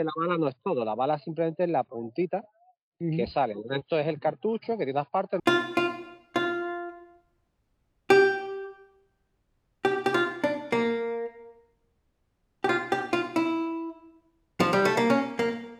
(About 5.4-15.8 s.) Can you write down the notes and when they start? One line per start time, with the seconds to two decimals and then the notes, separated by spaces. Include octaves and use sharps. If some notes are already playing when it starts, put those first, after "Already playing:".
5.47 F4
5.77 F4
6.36 F4
8.10 G4
9.85 G4
10.06 G4
10.14 F4
10.44 D4
10.72 A#3
12.64 G4
12.69 F4
12.92 G4
13.13 F4
13.36 E4
14.60 F3
14.73 G3
14.85 A3
14.97 A#3
15.10 C#4
15.39 A#3